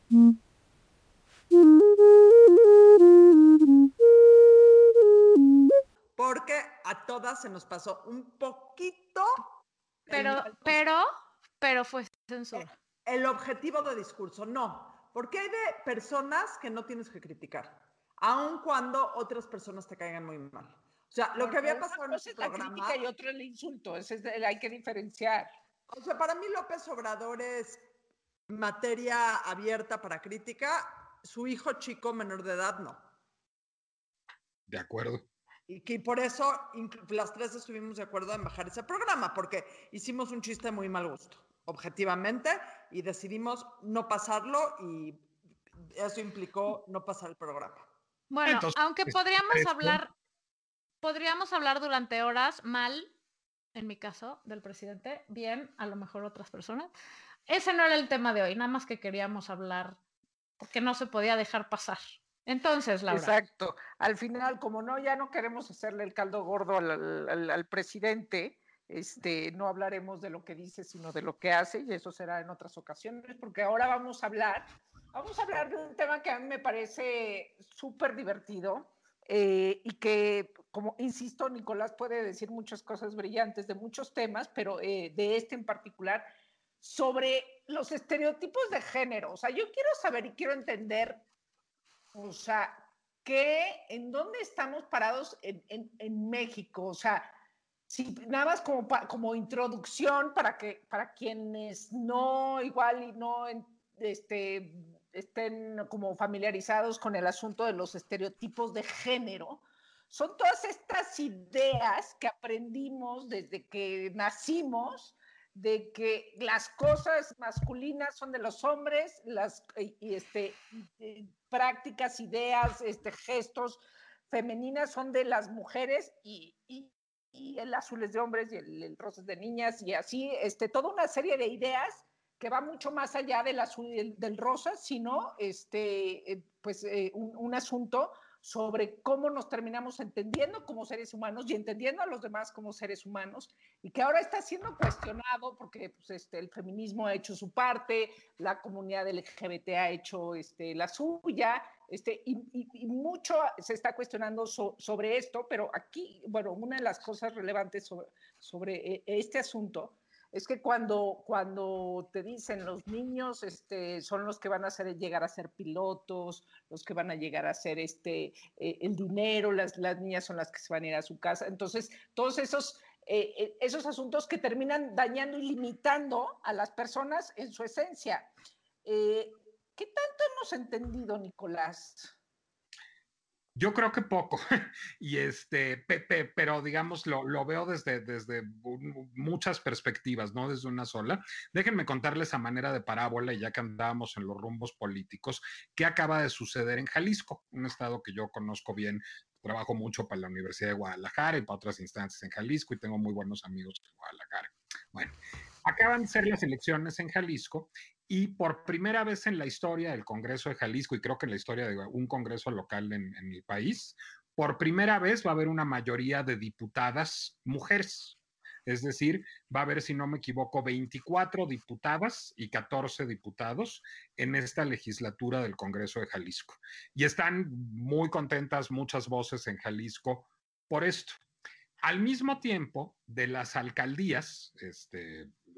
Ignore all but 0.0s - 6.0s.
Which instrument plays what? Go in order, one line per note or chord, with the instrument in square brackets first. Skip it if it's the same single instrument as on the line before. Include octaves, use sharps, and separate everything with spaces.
[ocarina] A#3
F4
D#4
G#4
G#4
A#4
F4
A#4
G#4
F4
D#4
D#4
C#4
A#4
A#4
G#4
C#4
C#5